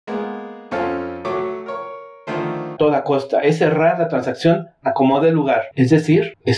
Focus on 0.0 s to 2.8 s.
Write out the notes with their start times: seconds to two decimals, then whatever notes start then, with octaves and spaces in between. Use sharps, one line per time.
0.07 G#3 A#3 B3
0.71 F2 C4 C#4 F4 A4 F5
1.25 F#3 A3 C#5 D6
1.66 A#4 C#5
2.27 D3 D#3 F3 A3 C5